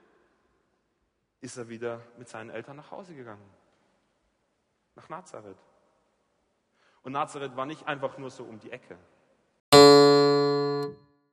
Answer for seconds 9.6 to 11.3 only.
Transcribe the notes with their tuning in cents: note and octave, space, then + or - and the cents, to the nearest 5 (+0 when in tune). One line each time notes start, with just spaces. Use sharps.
D3 -45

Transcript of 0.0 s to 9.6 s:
ist er wieder mit seinen Eltern nach Hause gegangen. Nach Nazareth. Und Nazareth war nicht einfach nur so um die Ecke.